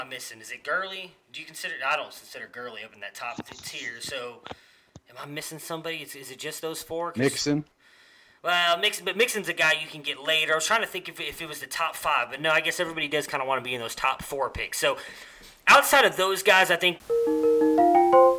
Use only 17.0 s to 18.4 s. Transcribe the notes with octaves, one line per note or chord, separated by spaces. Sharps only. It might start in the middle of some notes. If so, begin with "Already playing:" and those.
A#4
D#4
A#4
D#4
F4 F5
F4 G5
C5 G5 C6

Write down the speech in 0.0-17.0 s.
missing? Is it Gurley? Do you consider? I don't consider Gurley up in that top tier. So Am I missing somebody? Is, is it just those four? Mixon. Well, Mixon, but Mixon's a guy you can get later. I was trying to think if, if it was the top five, but no, I guess everybody does kind of want to be in those top four picks. So outside of those guys, I think